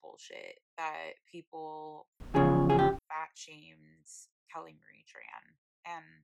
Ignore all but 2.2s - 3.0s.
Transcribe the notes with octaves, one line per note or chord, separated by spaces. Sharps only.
E2 C#3 F3 G#4
G#4
G4